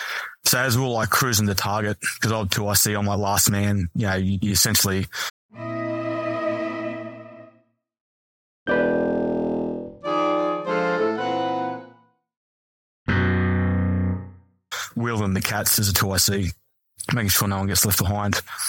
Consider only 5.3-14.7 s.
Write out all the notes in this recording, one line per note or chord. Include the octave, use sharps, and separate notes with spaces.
A#2 A#3 C4 E4 D#5 E5
E1 B4 D5 G6
D#3 F3 G#4 D5
F3 G#3 D4 F4 A4 C5
A2 A4
A#2 E3 C4 B4 F#5
F#2 B2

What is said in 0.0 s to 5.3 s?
So as we we're like cruising the target, because I'm 2IC, I'm like last man, you know, you, you essentially